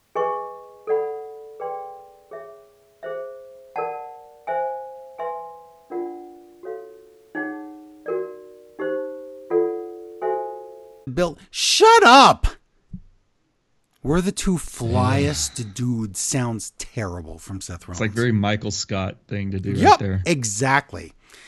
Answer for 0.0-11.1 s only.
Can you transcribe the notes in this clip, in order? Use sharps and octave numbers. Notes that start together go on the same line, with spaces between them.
G#4 B4 D#5 G#5 C#6
A4 D5 F#5 B5
G#4 B4 D5 G5 C6
G#4 C#5 E5
G#4 C5 E5
A#4 D5 F#5 A5
C5 E5 G#5
B4 E5 G#5 C6
D4 F4 A#4 D5 F#5
F#4 A4 C#5 F5
D#4 G#4 C#5 F#5
F#4 A#4 D5
D#4 G4 C5
F4 A4 D5 F#5
F#4 A4 C5 E5 G#5